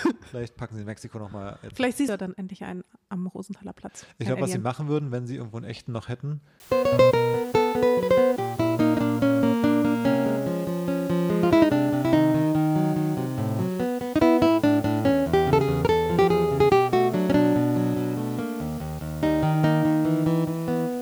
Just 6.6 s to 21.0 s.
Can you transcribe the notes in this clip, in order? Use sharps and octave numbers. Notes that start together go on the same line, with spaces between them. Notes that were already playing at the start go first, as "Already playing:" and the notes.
B3 C5
C#5
B2
C5
B2 A#4
B3
B3 A4
B3
B4
F#3
B4
C5
B3
A#2 G4
A#2 E4
A#3 D#4
D#4
A#2 D4
A#3 C#4
A#3
A#2 D4
A#3
C3 C#4
G#3
F3
F3
C#4
F3
G#3
F4
G#3 E4
D#4
C3 D4
C3
E4
D#3 D#4
D#3
D#3
F#3
D#3
C3
A2
F#3
B3
B3
D#4
B3 E4
A2 E4
A2 D4
A2 D4
E2 C#4
E2
G4
C#3
A4
G#4
E2
A#4
E2 A4
F3
G4
E2 G#4
C#3
G#4
B2 G4
A3 F#4
F#3 D4
C#4
B2 D4
B2
F#3
B2
A3
A#3
D#2
D#2
D#2
G3 D#4
D#3
A#3 D#4
D#3
E3
E3
E3
B3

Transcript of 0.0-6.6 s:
Vielleicht packen sie in Mexiko nochmal. Vielleicht siehst du dann endlich einen am Rosenthaler Platz. Ich glaube, was sie machen würden, wenn sie irgendwo einen echten noch hätten,